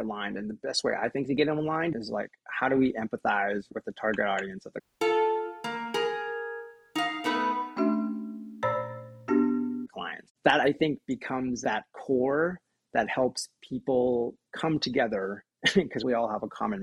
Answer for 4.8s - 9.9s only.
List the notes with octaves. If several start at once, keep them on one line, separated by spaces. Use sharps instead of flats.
F4 A4
A#3
G#4 A#4
D#4 F5
A3 B3 D#4 B4
A3 C#4 D4 F#4 E5
A#2 C5 D5 B5 E6 A6
B3 D4 F#4 G4